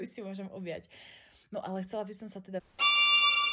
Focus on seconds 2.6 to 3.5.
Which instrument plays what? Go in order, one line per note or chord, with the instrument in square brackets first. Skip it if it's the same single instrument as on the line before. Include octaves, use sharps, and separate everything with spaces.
[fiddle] D6 F6